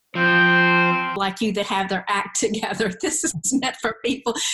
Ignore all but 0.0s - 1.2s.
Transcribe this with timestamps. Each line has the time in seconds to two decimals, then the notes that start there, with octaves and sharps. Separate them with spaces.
0.15 F3 C4 C5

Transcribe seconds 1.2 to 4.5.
like you that have their act together. This is meant for people